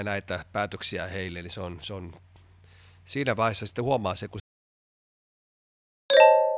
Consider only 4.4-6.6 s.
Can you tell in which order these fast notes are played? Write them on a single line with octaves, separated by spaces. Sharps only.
C#5 C5 D#5 A5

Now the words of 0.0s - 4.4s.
näitä päätöksiä heille, niin se on, se on siinä vaiheessa sitten huomaa se, kun